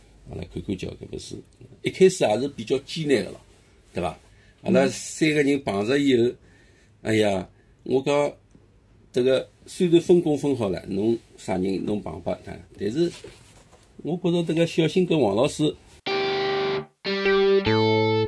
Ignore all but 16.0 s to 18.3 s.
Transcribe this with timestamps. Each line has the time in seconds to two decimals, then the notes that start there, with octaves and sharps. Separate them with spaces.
16.07 D2 G4
17.06 G3
17.25 G4
17.66 A2 A4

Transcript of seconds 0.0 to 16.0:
阿拉看看叫搿本书。一开始也是比较艰难个咯，对伐？阿拉三个人碰着以后，哎呀，我讲迭个虽然分工分好了，侬啥人侬碰拨他，但是我觉着迭个小新跟王老师，